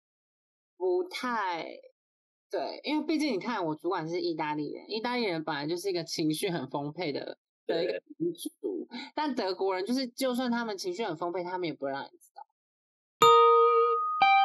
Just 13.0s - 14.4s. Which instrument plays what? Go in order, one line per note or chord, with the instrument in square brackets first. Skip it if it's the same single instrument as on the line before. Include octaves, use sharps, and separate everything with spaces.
[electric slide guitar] A#4 [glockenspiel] D#6
[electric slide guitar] G5